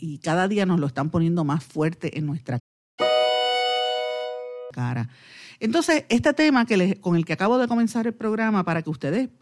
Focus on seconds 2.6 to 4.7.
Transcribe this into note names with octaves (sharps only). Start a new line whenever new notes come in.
B4 D#5 F#5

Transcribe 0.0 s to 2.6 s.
y cada día nos lo están poniendo más fuerte en nuestra